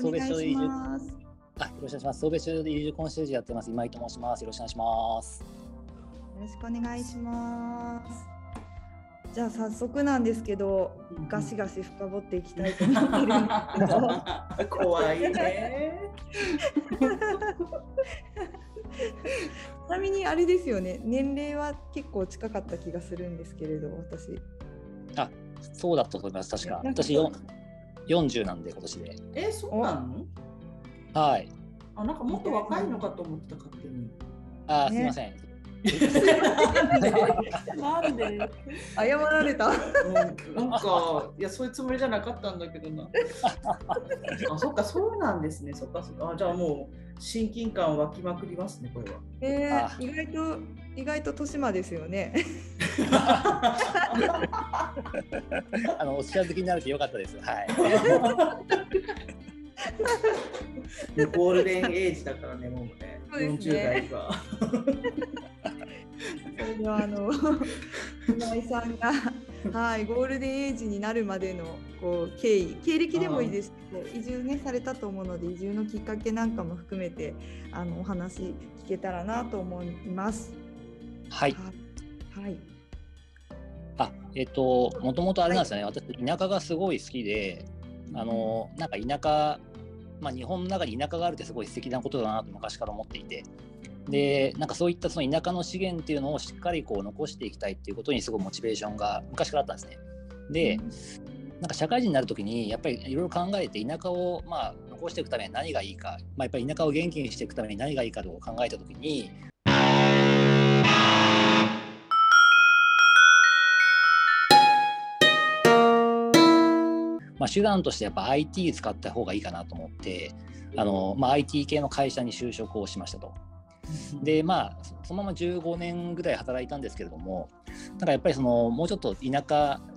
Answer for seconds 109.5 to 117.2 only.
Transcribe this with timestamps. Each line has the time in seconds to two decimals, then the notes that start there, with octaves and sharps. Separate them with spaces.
109.67 C#2
110.84 A2 G#4
112.11 E6
112.32 F6
112.52 D#7
112.99 F6
113.16 F#6
113.44 A#6
113.80 C#7
114.04 E6
114.28 A6
114.51 G#5
115.21 D#5
115.65 A#3
116.34 E4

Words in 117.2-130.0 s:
まあ、手段としてやっぱ IT 使った方がいいかなと思って あの、まあ、IT 系の会社に就職をしましたと。でまあそそのまま15年ぐらい働いたんですけれども なんかやっぱりそのもうちょっと田舎